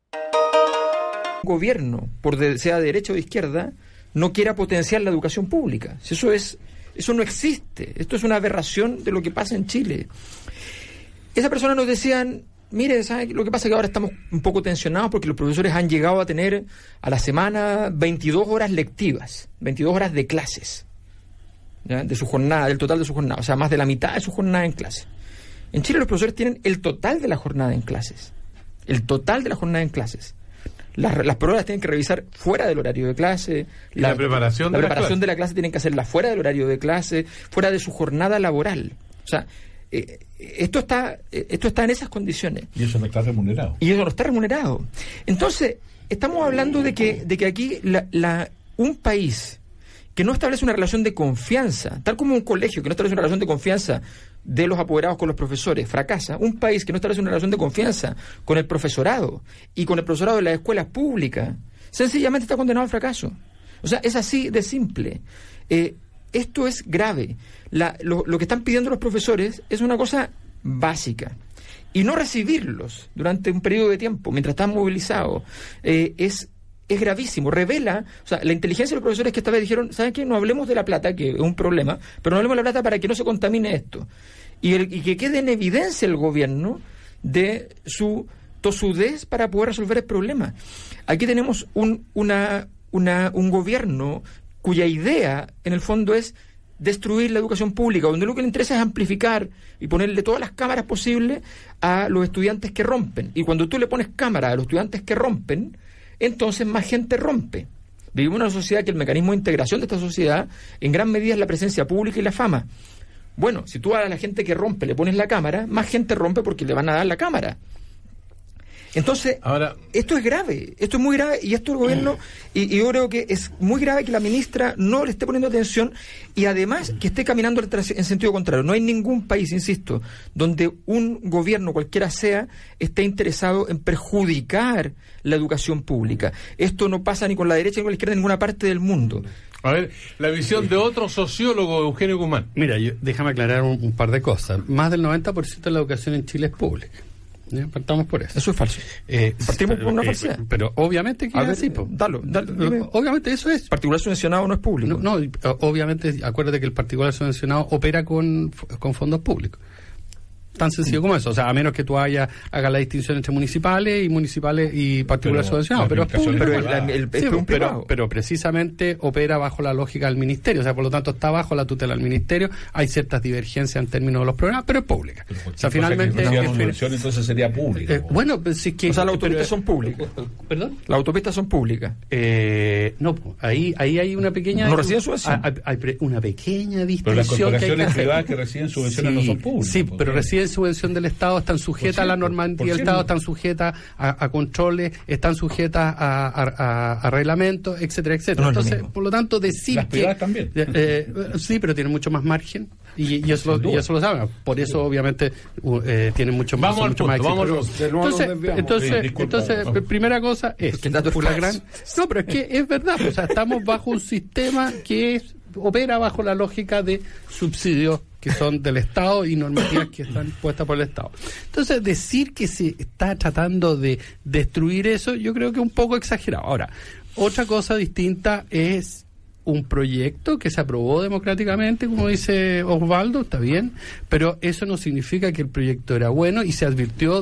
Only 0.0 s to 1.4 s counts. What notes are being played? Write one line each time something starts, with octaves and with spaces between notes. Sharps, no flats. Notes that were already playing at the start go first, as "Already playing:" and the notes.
D#3
G#3 A#4 D#5
D#4 A#4 D#5
C#5
G#3 A#4 D#5
F4
G#3
F4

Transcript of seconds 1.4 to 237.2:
gobierno, por de- sea de derecha o de izquierda, no quiera potenciar la educación pública. Eso es, eso no existe. Esto es una aberración de lo que pasa en Chile. Esa persona nos decían, mire, ¿sabe? lo que pasa es que ahora estamos un poco tensionados porque los profesores han llegado a tener a la semana 22 horas lectivas, 22 horas de clases, de su jornada, del total de su jornada, o sea, más de la mitad de su jornada en clase. En Chile los profesores tienen el total de la jornada en clases, el total de la jornada en clases. Las, las pruebas las tienen que revisar fuera del horario de clase. Y la preparación la de preparación clases. de la clase tienen que hacerla fuera del horario de clase, fuera de su jornada laboral. O sea, eh, esto está eh, esto está en esas condiciones Y eso no está remunerado. y eso no está remunerado. Entonces, estamos hablando de que, de que aquí la, la- un país que no establece una relación de confianza, tal como un colegio que no establece una relación de confianza de los apoderados con los profesores, fracasa. Un país que no establece una relación de confianza con el profesorado y con el profesorado de las escuelas públicas, sencillamente está condenado al fracaso. O sea, es así de simple. Eh, esto es grave. Lo, lo que están pidiendo los profesores es una cosa básica. Y no recibirlos durante un periodo de tiempo, mientras están movilizados, eh, es, es gravísimo. Revela, o sea, la inteligencia de los profesores que esta vez dijeron, ¿saben qué? No hablemos de la plata, que es un problema, pero no hablemos de la plata para que no se contamine esto. Y, el- y que quede en evidencia el gobierno de su tosudez para poder resolver el problema. Aquí tenemos un, una, una- un gobierno cuya idea, en el fondo, es destruir la educación pública, donde lo que le interesa es amplificar y ponerle todas las cámaras posibles a los estudiantes que rompen. Y cuando tú le pones cámara a los estudiantes que rompen, entonces más gente rompe. Vivimos en una sociedad que el mecanismo de integración de esta sociedad en gran medida es la presencia pública y la fama. Bueno, si tú a la gente que rompe le pones la cámara, más gente rompe porque le van a dar la cámara. Entonces, Ahora- esto es grave, esto es muy grave y esto el gobierno, y, y yo creo que es muy grave que la ministra no le esté poniendo atención y además que esté caminando en sentido contrario. No hay ningún país, insisto, donde un gobierno, cualquiera sea, esté interesado en perjudicar la educación pública. Esto no pasa ni con la derecha ni con la izquierda en ninguna parte del mundo. A ver, la visión de otro sociólogo, Eugenio Guzmán. Mira, yo- déjame aclarar un, un par de cosas. Más del 90% de la educación en Chile es pública. ¿ya? Partamos por eso. Eso es falso. Eh, Partimos por una eh, falsedad. Pero obviamente que A es ver, así, po. dalo, dalo, dime. Obviamente eso es. Particular subvencionado no es público. No, no, obviamente, acuérdate que el particular subvencionado opera con, con fondos públicos. Tan sencillo como eso. O sea, a menos que tú haya, hagas la distinción entre municipales y municipales y particular Pero subvencionado. la Pero es público. Pero es el, el- el- Sí, esto es un pero, pero precisamente opera bajo la lógica del ministerio, o sea, por lo tanto está bajo la tutela del ministerio, hay ciertas divergencias en términos de los programas, pero es pública. Pero o sea, que finalmente... es- subvención, entonces sería público. eh, bueno, pues sí que... O sea, las pero- autopistas son públicas. ¿Perdón? Las autopistas son públicas. Eh, no, pues, ahí, ahí hay una pequeña... No reciben subvención. Hay, hay pre- una pequeña Pero las distinción que hay que corporaciones hacer. privadas que reciben subvenciones no son públicas. Sí, ¿por pero qué? Reciben subvención del Estado, están sujetas a la normativa del Estado, están sujetas a, a controles, están sujetas a, a, a- a reglamentos, etcétera, etcétera. No Entonces, por lo tanto, decir Las que... también. Eh, eh, sí, pero tienen mucho más margen y, y eso, lo, y eso lo saben. Por eso, obviamente, u- eh, tienen mucho, Vamos son al mucho punto, más vamos Entonces, entonces, Sí, disculpa. entonces Vamos. primera cosa es gran no pero es que es verdad o sea estamos bajo un sistema que es, opera bajo la lógica de subsidios que son del Estado y normativas que están puestas por el Estado entonces decir que se está tratando de destruir eso yo creo que es un poco exagerado ahora otra cosa distinta es un proyecto que se aprobó democráticamente, como dice Osvaldo, está bien, pero eso no significa que el proyecto era bueno y se advirtió